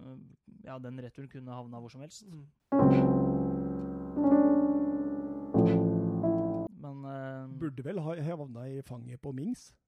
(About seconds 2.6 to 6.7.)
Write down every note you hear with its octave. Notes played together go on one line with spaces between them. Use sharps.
C#4
C#2 C#3 F#3 C4
D4
C#4
D4
A1 A2 F3
E4